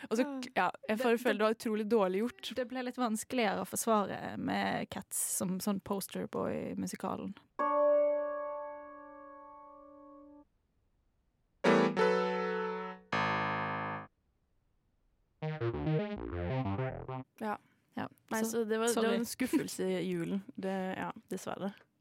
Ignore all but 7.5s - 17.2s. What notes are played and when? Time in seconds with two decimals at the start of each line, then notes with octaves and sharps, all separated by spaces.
7.59 D4 C#5
11.64 E3 G3 A3 B3 A#4 C#5
11.97 F#3 A4 B4
13.12 G#1
15.42 D#3
15.61 A#2
15.73 D2
15.86 D#3
15.99 G#3
16.16 A#1
16.32 F2
16.50 C3
16.65 G2
16.78 C3
16.90 E1
17.08 C3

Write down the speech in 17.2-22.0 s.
Ja. Ja, Nei, så det var, det var en skuffelse i julen. Det, ja, dessverre.